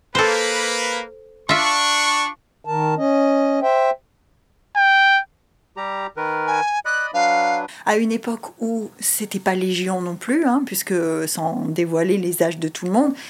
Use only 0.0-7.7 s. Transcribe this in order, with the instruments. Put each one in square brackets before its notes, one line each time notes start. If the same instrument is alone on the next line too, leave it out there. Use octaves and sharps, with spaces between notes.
[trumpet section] A#3 B4 [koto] A4 C5
[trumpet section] D4 C#6 [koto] F4 E5
[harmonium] D#3 A#4 A5
C#4 D#5
C5 E5 G5
[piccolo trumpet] G5
[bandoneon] G3 G4 A#5
D#3 A#4 B4
[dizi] G#5
[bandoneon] D5 D#5 B5 [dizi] F#6
[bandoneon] F#3 D4 B4 [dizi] F5